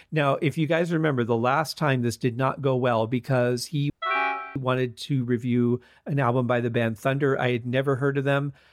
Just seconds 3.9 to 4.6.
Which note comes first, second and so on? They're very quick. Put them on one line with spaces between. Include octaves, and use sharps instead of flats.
E5 F#4 G4 C#4